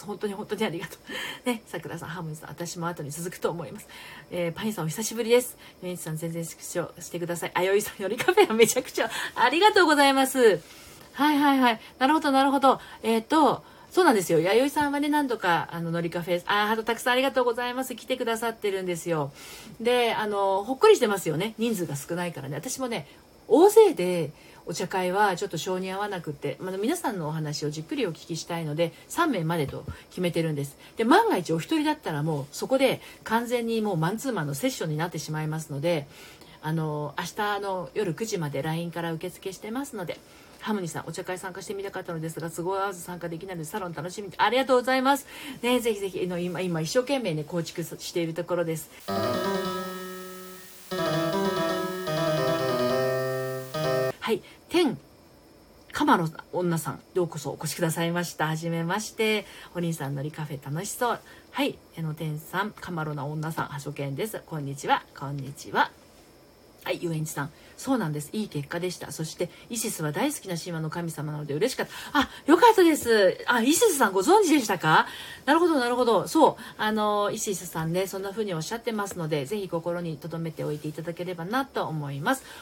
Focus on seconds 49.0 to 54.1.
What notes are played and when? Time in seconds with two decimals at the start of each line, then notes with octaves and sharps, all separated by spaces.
49.08 G2
49.16 A2
49.23 B2
49.34 F#3
49.44 G3
49.55 F#3
49.65 F#3
50.91 F#3
50.98 E3
51.06 D#3
51.13 E3
51.33 G3
51.45 F#3
51.57 E3
51.69 F#3
52.07 D#3
52.17 E3
52.27 D#3
52.37 C3
52.47 E3
52.59 C3
52.69 B2
52.79 B2
52.90 C3
53.74 D#3
53.84 C3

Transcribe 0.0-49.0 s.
本当に本当にありがとう。ね、さくらさん、ハムニーさん、私も後に続くと思います。えー、パインさん、お久しぶりです。メイチさん、全然縮小してください。あよいさんよりカフェはめちゃくちゃ、ありがとうございます。はいはいはい。なるほど、なるほど。えっ、ー、と、そうなんですよ。弥生さんはね、何度か、あの、のりカフェ、あ、あとたくさんありがとうございます。来てくださってるんですよ。で、あの、ほっこりしてますよね。人数が少ないからね。私もね、大勢で お茶会はちょっと性に合わなくて、まあ、皆さんのお話をじっくりお聞きしたいので3名までと決めてるんですで万が一お一人だったらもうそこで完全にもうマンツーマンのセッションになってしまいますので あの明日の夜9時まで LINE から受付してますので ハムニさん、お茶会参加してみたかったのですが、都合合わず参加できないので、サロン楽しみありがとうございます。ね、ぜひぜひ、の今、今、一生懸命ね、構築しているところです。